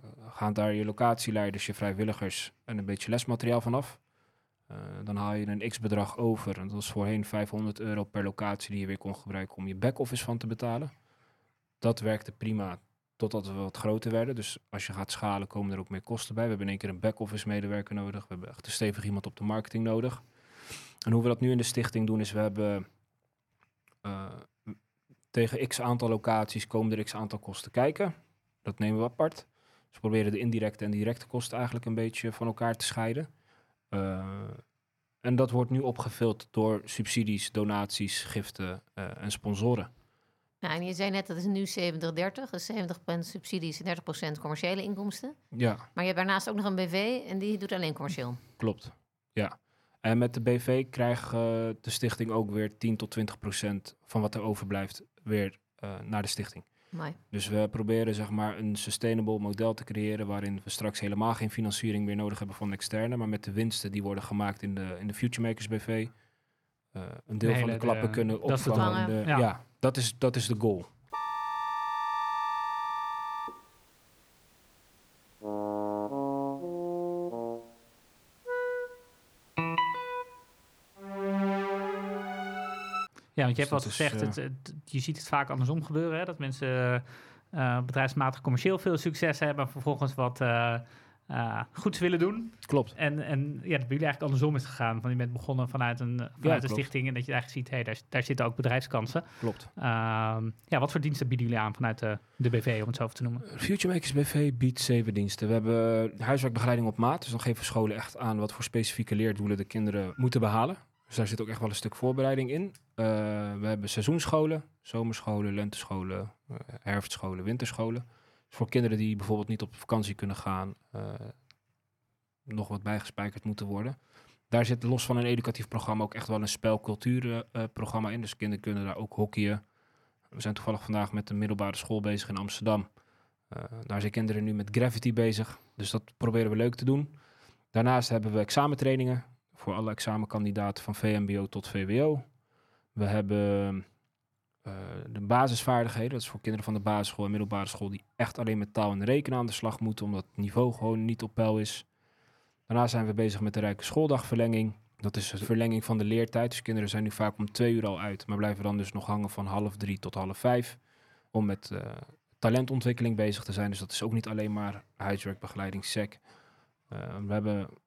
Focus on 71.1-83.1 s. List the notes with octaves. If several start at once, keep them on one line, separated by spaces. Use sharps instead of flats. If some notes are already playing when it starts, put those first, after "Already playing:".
A5 A#5 D6
G#2
C#3
F3
A#2
B4
E3
B5
B4
G3
G#4
F#5
E6